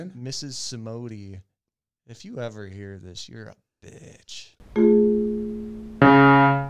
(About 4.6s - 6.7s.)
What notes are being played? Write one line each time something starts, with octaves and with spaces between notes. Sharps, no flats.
A3 F4 G#4
C#3